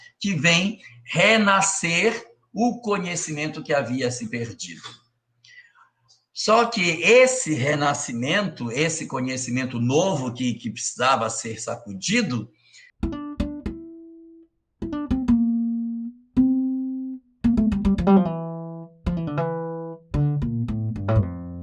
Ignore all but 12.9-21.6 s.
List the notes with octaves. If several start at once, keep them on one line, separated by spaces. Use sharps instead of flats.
E4
D4
D4
E4
E4
D4
C4
A#3
C4
A#3
A3
G3
G3
F3
G3
F3
E3
F3
E3
D3
E3
D3
A#2
A2
G2
A2
G2
F2